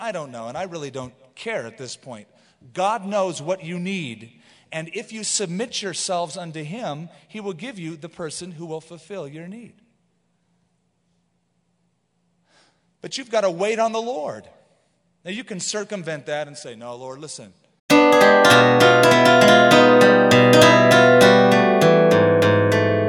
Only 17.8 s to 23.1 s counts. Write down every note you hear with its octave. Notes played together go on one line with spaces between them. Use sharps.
B3 D4
G#4
G#3 G4
F4
B2 F#4
B2 F4
E4
B3
F4
G#3
F4
B3 D#4
G3
B2
D#4
B2 E4
B3 F4
G3 F#4
A3
E3
G#2
G#2
A3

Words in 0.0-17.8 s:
I don't know, and I really don't care at this point. God knows what you need, and if you submit yourselves unto Him, He will give you the person who will fulfill your need. But you've got to wait on the Lord. Now, you can circumvent that and say, No, Lord, listen,